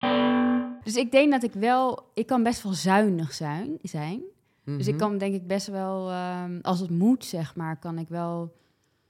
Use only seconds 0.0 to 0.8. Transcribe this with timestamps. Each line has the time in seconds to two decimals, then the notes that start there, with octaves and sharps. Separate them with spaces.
0.03 B3 D5 G5